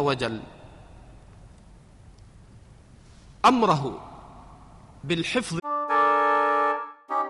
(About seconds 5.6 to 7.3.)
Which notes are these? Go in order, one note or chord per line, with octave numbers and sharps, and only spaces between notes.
D4
D4 A4 A#4 G#5
C#4 D#4 G4